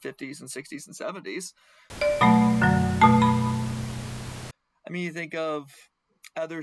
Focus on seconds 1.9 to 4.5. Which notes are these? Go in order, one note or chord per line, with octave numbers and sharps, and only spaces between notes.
D5
B2 F#3 A3 B5
F#2 D3 F#3
B2 A3 A5
B5